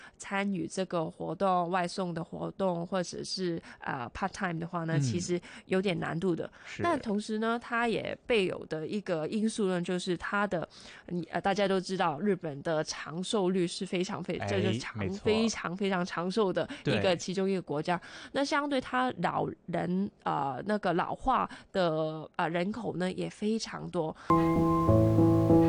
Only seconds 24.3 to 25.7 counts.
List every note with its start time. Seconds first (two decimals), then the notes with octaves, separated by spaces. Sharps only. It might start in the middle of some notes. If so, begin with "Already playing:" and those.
Already playing: E3 C6
24.56 E3
24.87 A2
25.18 E3
25.50 E3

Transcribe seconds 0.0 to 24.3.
参与这个活动、外送的活动，或者是呃 part time 的话呢，其实有点难度的。但同时呢，它也备有的一个因素呢，就是它的你呃大家都知道，日本的长寿率是非常非这个长非常非常长寿的一个其中一个国家。那相对它老人啊，那个老化的啊人口呢也非常多。